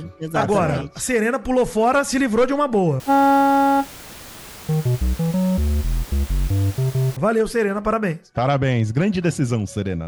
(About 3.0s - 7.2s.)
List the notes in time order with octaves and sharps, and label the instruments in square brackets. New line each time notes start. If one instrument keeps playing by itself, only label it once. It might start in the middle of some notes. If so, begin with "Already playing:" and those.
[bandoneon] C#4
[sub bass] D#3
B2
B1
E3
F#3
D2
E1
C#2
F#1
G2
C3
C3